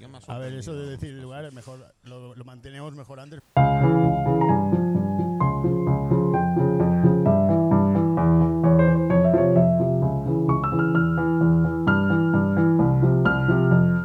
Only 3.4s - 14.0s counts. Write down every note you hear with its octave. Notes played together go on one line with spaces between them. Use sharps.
C#2 F5
C#3 E3
C#2
C#3 E3
A#5
G2 G#5
F3
G2
F3
C#2 C6
C#3 F3
C#2
C#3 F3
F2 G5
C#3 F3
F2
C#3 F3
G2 E5
E3
G2
E3
E2
E3
E2 C#5
C5
E3
C5
F2 C#5
E5
C3 F3 C#5
F2 E5
C3 F3
C#2
C#3 E3
C#2 C#6
E6
C#3 E3
F6
E2 F6
E3
E2
E3
G2 F6
E3
G2
E3
C2
C3 F3
C2 F6
C3 F3
F2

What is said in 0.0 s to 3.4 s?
Yo me A ver, eso de decir el lugar, mejor lo, lo mantenemos mejor antes